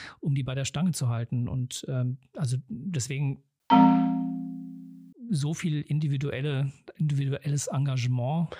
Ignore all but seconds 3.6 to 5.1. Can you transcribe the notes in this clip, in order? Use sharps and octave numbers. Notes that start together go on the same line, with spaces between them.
F3 G#3 C4 A#5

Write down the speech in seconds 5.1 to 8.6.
so viel individuelle, individuelles Engagement.